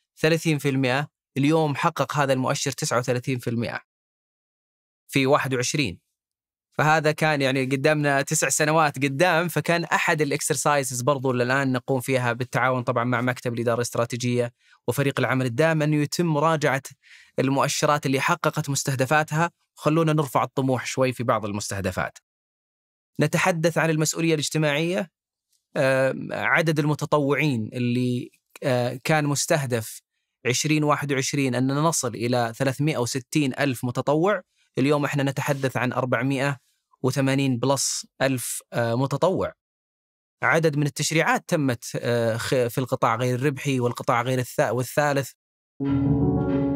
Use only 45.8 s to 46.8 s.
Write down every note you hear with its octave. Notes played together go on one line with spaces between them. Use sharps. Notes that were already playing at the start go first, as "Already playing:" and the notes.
Already playing: C#3
E1
D2
F#3
C#4
C#3